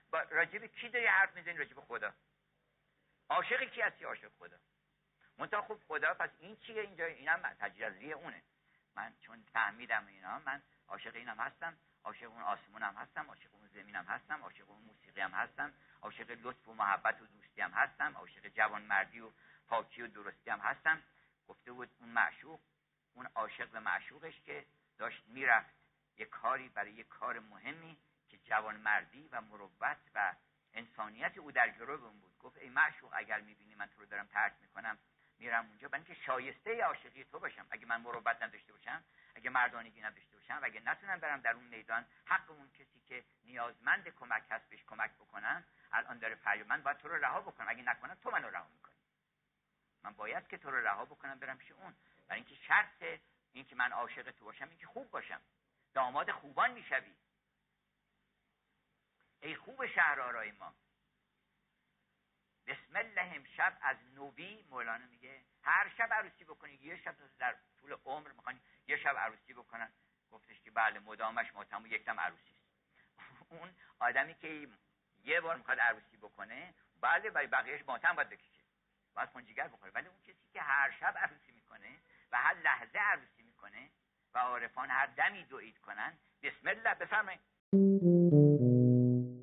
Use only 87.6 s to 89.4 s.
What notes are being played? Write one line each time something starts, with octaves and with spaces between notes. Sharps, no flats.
G3
F3
D3
B2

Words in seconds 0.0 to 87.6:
راجب کی داری حرف می‌زنی؟ راجب خدا. عاشق کی هستی؟ عاشق خدا. منتها خوب خدا پس این چیه اینجا؟ اینم تجلی اونه. من چون فهمیدم اینا من عاشق اینم هستم. عاشق اون آسمون هم هستم عاشق اون زمین هم هستم عاشق اون موسیقی هم هستم عاشق لطف و محبت و دوستی هم هستم عاشق جوان مردی و پاکی و درستی هم هستم. گفته بود اون معشوق اون عاشق به معشوقش که داشت می‌رفت یک کاری برای یک کار مهمی که جوان مردی و مروت و انسانیت او در گروه اون بود. گفت ای معشوق اگر می‌بینی من تو رو دارم ترک می‌کنم میرم اونجا. برای اینکه شایسته عاشقی تو باشم. اگه من مروت نداشته باشم اگه مردانگی نداشته باشم اگه نتونم برم در اون میدان حق اون کسی که نیازمند کمک هست بهش کمک بکنم الان داره فریاد من باید تو رو رها بکنم. اگه نکنم تو منو رها می‌کنی. من باید که تو رو رها بکنم برم پیش اون. برای اینکه شرط اینکه من عاشق تو باشم اینکه خوب باشم. داماد خوبان می‌شوی. ای خوب شهرآرای ما. بسم الله امشب از نوبی مولانا میگه هر شب عروسی بکنی یه شب در طول عمر می‌خوان یه شب عروسی بکنن. گفتش که بله مدامش ماتم و یکتم عروسی است. اون آدمی که یه بار می‌خواد عروسی بکنه بله برای بقیهش ماتم باید بکشه. باید خونجیگر بخوره. ولی اون کسی که هر شب عروسی می‌کنه و هر لحظه عروسی می‌کنه و عارفان هر دمی دوید کنن بسم الله بفرمایید.